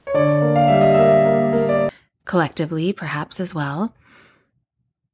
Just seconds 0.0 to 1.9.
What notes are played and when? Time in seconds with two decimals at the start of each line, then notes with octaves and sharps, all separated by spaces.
0.07 C#5
0.14 D3 D5
0.41 A#3
0.56 F5
0.68 G3 E5
0.81 D#5
0.94 A#3 E5
1.25 A#3
1.52 A#3
1.69 D5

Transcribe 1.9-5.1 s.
collectively, perhaps as well.